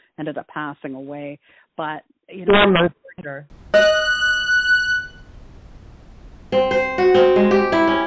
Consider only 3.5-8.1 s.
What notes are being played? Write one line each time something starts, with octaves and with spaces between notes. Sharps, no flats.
D#5 F#6
C4
C5
F#4
C4
G#3
G4
E4
C#4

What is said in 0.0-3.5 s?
ended up passing away. But you know, Four months later.